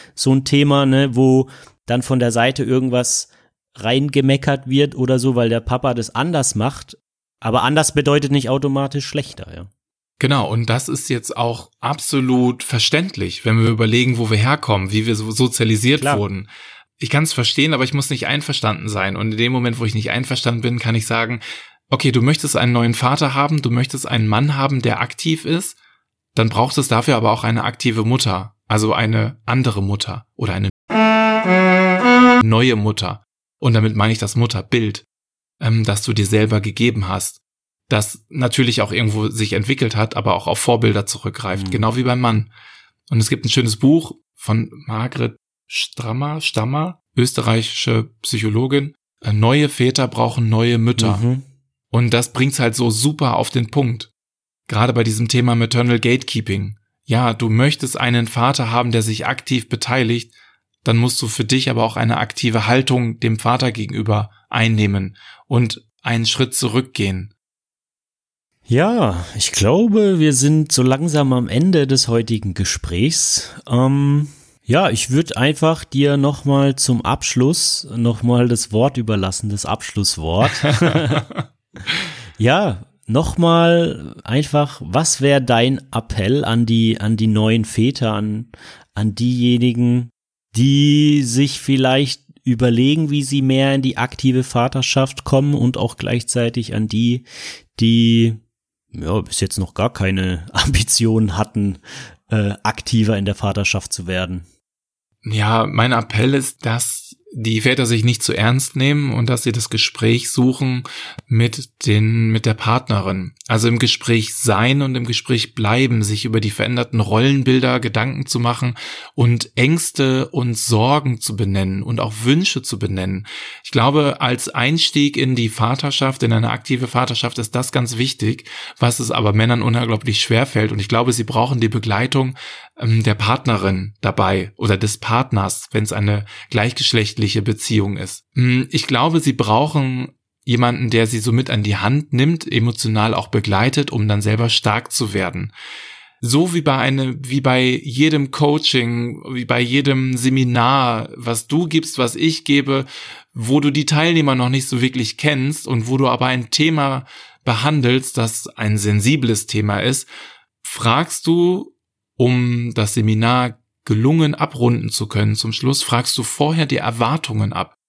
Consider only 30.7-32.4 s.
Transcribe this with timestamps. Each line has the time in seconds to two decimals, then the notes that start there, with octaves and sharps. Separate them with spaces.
30.91 A3
31.47 F#3
32.03 B3